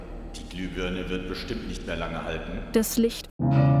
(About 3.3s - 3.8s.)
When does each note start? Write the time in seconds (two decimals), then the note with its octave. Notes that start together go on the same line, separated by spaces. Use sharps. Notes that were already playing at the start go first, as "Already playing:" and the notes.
3.39 E1 E2 C#3
3.57 D5